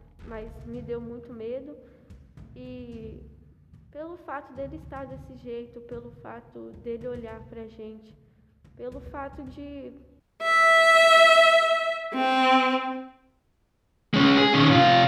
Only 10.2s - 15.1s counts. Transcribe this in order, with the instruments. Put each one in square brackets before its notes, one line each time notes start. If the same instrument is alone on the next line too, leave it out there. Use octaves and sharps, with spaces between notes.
[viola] E5
C4
[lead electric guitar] G#3 C#4
G#4
D#3 C#4
C3 F4